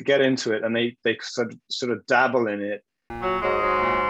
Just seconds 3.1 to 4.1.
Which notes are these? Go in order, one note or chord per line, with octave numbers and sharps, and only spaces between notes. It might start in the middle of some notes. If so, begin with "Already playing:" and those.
Already playing: A#2
F#3
G#2 F#3 G#3
F#3
A#2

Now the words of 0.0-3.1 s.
get into it and they they sort of, sort of dabble in it,